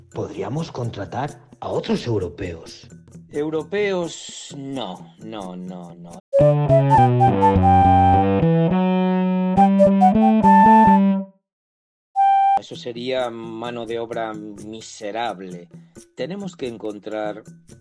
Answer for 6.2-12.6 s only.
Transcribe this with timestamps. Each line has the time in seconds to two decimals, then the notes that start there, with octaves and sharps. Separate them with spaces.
6.33 C#5
6.41 D3 D5
6.69 C#3 E5
6.91 A5
6.98 B2 G5
7.20 G5
7.27 G2
7.42 A5
7.56 F#2
7.63 G5
7.84 F#2
8.13 G2
8.42 E3
8.71 F#3
9.57 G3 G5
9.79 D5
9.86 G3
10.01 F#5
10.15 A3
10.22 G5
10.43 G3 A5
10.66 A3
10.87 G3
12.16 G5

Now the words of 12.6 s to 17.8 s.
Eso sería mano de obra miserable. Tenemos que encontrar